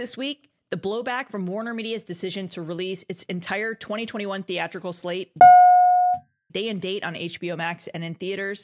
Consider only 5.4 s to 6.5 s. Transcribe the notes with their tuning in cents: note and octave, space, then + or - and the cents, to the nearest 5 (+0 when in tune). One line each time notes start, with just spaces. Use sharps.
F#5 -40